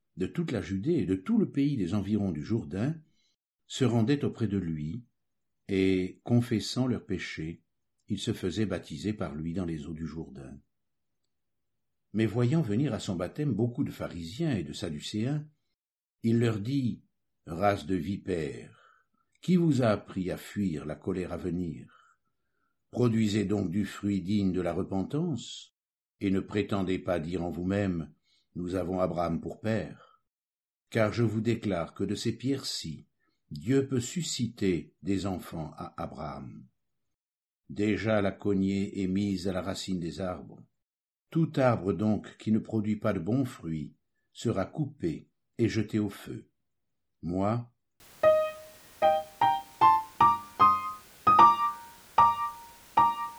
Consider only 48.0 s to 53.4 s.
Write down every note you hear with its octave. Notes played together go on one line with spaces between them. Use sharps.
D#5
D#5 G5
G5 A#5
A5 C6
A#5 D6
C6 D#6
D#6
A#5 D6
A#5 D6
A#5 D6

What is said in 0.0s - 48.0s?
de toute la Judée et de tout le pays des environs du Jourdain se rendaient auprès de lui, et, confessant leurs péchés, ils se faisaient baptiser par lui dans les eaux du Jourdain. Mais voyant venir à son baptême beaucoup de pharisiens et de sadducéens, il leur dit, Race de vipères, qui vous a appris à fuir la colère à venir? Produisez donc du fruit digne de la repentance, et ne prétendez pas dire en vous-même, Nous avons Abraham pour père. Car je vous déclare que de ces pierres-ci, Dieu peut susciter des enfants à Abraham. Déjà la cognée est mise à la racine des arbres. Tout arbre donc qui ne produit pas de bons fruits sera coupé et jeté au feu. Moi,